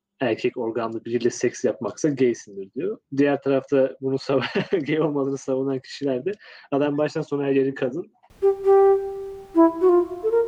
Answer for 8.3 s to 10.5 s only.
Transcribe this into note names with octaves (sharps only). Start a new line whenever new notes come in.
G4
G4
E4
F#4
F4
A4
A#4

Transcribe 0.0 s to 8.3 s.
erkek organlı biriyle seks yapmaksa gaysindir diyor. Diğer tarafta bunu sav- gay olmadığını savunan kişiler de adam baştan sona her yeri kadın.